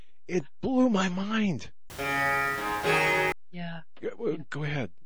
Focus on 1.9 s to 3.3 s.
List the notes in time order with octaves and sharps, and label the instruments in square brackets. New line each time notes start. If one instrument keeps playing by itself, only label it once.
[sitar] C#3
G#2
D#3 F#3 G#4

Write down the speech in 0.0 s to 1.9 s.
It blew my mind.